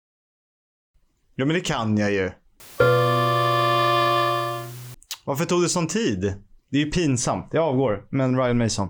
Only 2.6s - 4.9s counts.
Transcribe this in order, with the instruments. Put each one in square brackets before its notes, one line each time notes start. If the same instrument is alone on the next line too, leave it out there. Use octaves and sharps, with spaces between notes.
[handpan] B2 [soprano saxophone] F4 [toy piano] B4 [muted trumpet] D5